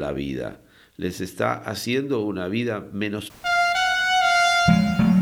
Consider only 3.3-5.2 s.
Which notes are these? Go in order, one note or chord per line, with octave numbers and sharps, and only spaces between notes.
F5
F#5
F5
F3 G#3
F#3 A3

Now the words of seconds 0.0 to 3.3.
la vida, les está haciendo una vida menos